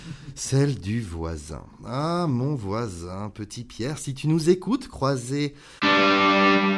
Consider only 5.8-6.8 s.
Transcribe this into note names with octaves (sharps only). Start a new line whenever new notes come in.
G3 D4